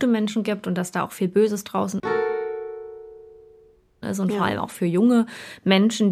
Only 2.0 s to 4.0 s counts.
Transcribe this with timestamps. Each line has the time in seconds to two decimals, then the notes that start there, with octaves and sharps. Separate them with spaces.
2.03 F#4 A4 A#4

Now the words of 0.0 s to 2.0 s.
Menschen gibt und dass da auch viel Böses draußen